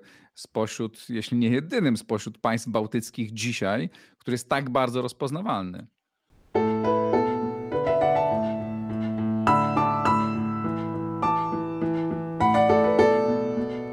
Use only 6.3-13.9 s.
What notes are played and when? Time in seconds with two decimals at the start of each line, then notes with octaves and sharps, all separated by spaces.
6.54 A2 A4
6.83 E4 B4
7.13 B2 A4
7.43 B2
7.72 D3 B4
7.87 B4 E5
8.01 D3 D5 F#5
8.15 E5 A5
8.31 A2
8.60 A2
8.89 A2
9.18 A2
9.47 D3 B5 E6
9.76 D3 A5 D6
10.05 A2 B5 E6
10.35 A2
10.64 E3
10.94 E3
11.22 E3 A5 D6
11.52 E3
11.81 E3
12.11 E3
12.40 A2 F#5 B5
12.54 D5 F#5
12.69 A2 A4 D5
12.84 B4
12.99 B2 A4 D5
13.28 B2
13.57 B2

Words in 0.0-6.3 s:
spośród, jeśli nie jedynym spośród państw bałtyckich dzisiaj, który jest tak bardzo rozpoznawalny.